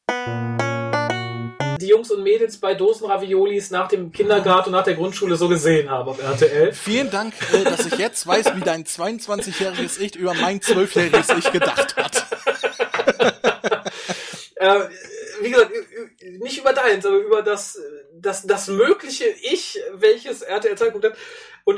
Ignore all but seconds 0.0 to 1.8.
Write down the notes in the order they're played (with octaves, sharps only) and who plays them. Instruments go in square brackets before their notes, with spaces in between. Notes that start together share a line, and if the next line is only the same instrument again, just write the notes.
[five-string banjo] B3
[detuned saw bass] A#2
[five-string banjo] C#4
D4
F#4
[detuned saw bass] C#3 [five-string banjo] D4